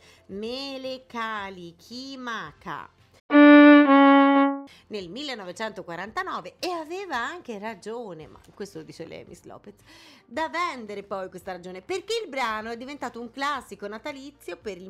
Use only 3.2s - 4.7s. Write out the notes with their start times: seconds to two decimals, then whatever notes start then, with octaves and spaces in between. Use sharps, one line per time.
3.31 D4
3.88 C#4